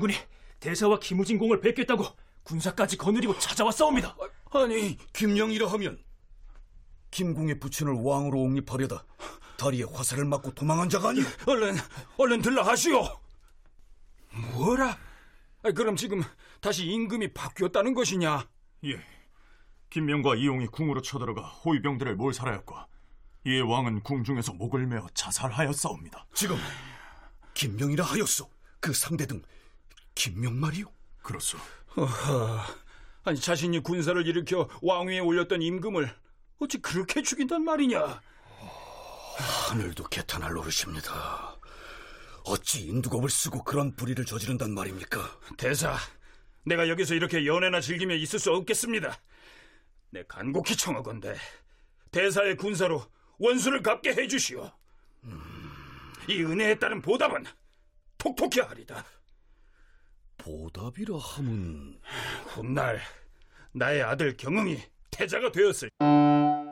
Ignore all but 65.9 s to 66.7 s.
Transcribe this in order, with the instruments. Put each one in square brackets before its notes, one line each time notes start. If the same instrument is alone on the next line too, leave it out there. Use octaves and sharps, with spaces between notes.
[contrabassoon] D3 [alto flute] F#5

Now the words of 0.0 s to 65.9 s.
군이 대사와 김우진 공을 뵙겠다고 군사까지 거느리고 찾아왔사옵니다. 아니, 김영이라 하면 김공의 부친을 왕으로 옹립하려다 다리에 화살을 맞고 도망한 자가 아니오. 얼른, 얼른 들러가시오. 뭐라? 그럼 지금 다시 임금이 바뀌었다는 것이냐? 예. 김명과 이용이 궁으로 쳐들어가 호위병들을 몰살하였고 이에 왕은 궁중에서 목을 메어 자살하였사옵니다. 지금 김명이라 하였소. 그 상대 등 김명 말이오. 그렇소. 어허, 아니 자신이 군사를 일으켜 왕위에 올렸던 임금을 어찌 그렇게 죽인단 말이냐? 하늘도 개탄할 노릇입니다. 어찌 인두겁을 쓰고 그런 불의를 저지른단 말입니까? 대사, 내가 여기서 이렇게 연애나 즐기며 있을 수 없겠습니다. 내 간곡히 청하건대 대사의 군사로 원수를 갚게 해주시오. 이 은혜에 따른 보답은 톡톡히 하리다. 보답이라 함은 훗날 나의 아들 경응이 태자가 되었을